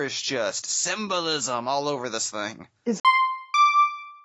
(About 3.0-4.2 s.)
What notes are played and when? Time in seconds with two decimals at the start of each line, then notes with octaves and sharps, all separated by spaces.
3.05 C6
3.54 D6